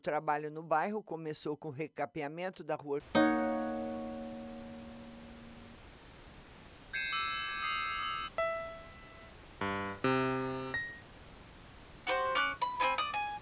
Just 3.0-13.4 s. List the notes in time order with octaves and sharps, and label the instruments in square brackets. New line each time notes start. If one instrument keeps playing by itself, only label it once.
[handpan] A#3 C#5 F#5 [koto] D#4
[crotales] G6 G#6 C7 C#7 D#7 E7
D6 E6 D#7
G#6
D#6 C7
D#6 E6
[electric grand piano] E5
G2
C3
A#6
[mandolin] F#4 G4 B4 C5
C#4 D6 F#6
B5
C4 E4 G#5 B5
D5 D#6
G#5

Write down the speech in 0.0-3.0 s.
trabalho no bairro começou com o recapeamento da rua